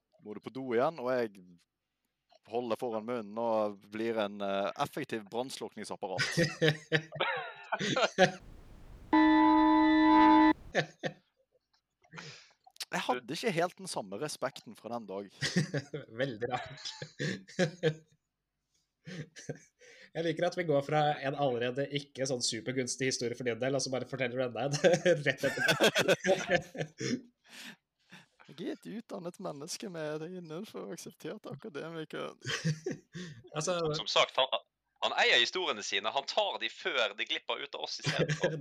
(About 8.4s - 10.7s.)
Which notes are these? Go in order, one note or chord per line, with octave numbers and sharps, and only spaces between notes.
D#4 A5 B5